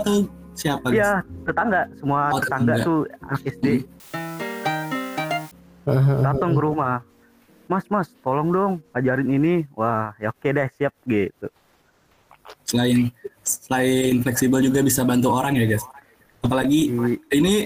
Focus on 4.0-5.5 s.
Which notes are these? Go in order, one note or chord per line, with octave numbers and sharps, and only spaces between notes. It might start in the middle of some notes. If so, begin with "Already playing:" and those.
E3
G3 A#3
D#3 G5
G3 C4
D#3 G5
F5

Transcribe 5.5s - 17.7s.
Heeh. datang ke rumah. Mas, mas, tolong dong ajarin ini. Wah, ya oke deh, siap gitu. Selain selain fleksibel juga bisa bantu orang ya, guys. Apalagi ini